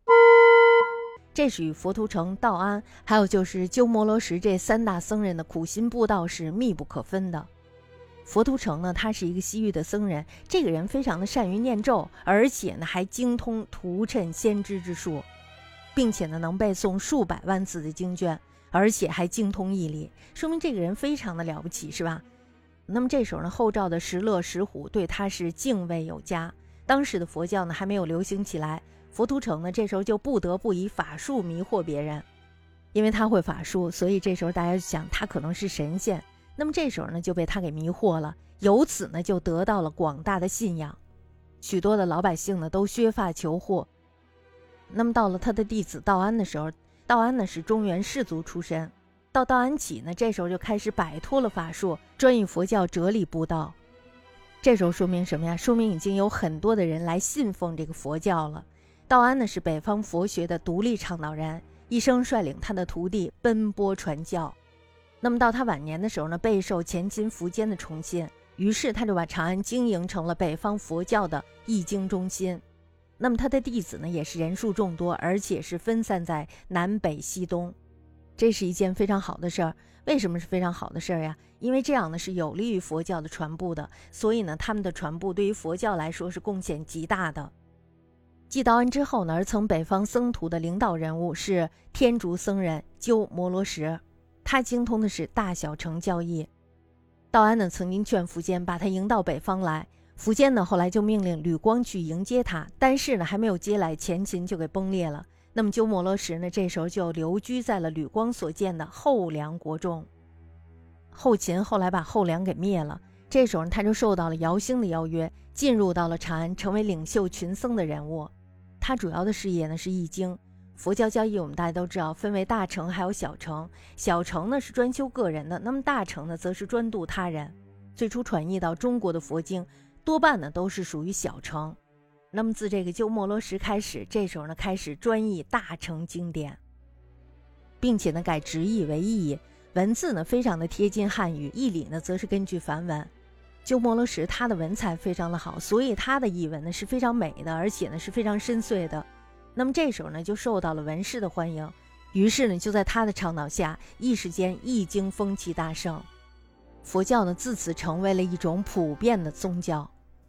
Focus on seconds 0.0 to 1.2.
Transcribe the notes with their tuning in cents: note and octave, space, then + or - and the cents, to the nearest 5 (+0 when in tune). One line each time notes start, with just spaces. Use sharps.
A#4 +0 B5 +40